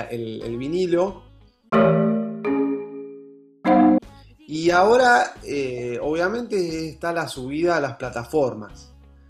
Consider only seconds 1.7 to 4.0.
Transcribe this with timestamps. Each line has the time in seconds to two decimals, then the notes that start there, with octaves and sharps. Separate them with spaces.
1.72 E3 A3 G4 A#4 C#5 D5
2.45 C#4 G#4
3.65 G3 B3 D#4 C5 F5 F#5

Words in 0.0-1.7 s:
el, el vinilo.